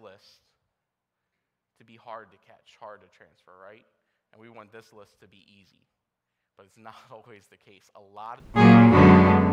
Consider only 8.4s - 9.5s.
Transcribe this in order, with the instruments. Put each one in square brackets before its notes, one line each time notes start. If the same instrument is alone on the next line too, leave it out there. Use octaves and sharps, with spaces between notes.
[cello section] A#2 F#3 A#3 G#4
F#2 D3 G#3 B3 F#4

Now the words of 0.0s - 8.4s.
list to be hard to catch, hard to transfer, right? And we want this list to be easy. But it's not always the case. A lot